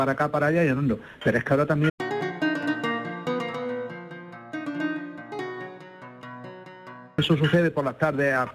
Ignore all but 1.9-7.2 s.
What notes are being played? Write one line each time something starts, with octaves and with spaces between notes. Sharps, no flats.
A#2 F#4
G#4
F3 F#4
F3 D#4
D4
A#2
D#4
A#2 A#3
F3
F3 B3
A#3
A#2
B3
A#2
F3
F3
A#2
A#2 D#4
D4
F3
D#4
F3
A#2
G#4
B2 F#4
F#3
F#3
B2
B2
F#3
F#3
B2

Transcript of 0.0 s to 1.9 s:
para acá, para allá y no. Pero es que ahora también